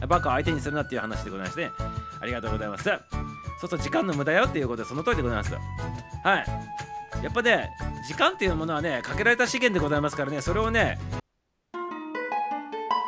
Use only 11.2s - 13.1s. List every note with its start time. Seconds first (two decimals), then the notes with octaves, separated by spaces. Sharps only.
11.74 F4
11.91 D#4
12.15 B4
12.32 G#5
12.51 D4
12.72 A4
12.91 B5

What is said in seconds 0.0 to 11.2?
バカを相手にするなっていう話でございましてね。ありがとうございます。そうそう時間の無駄よっていうことでその通りでございます。はい。やっぱね時間っていうものはねかけられた資源でございますからねそれをね